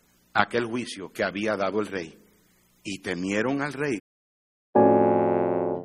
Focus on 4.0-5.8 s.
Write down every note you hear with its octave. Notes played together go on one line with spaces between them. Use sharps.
F2 A2 C#4 F#4 D5 G#5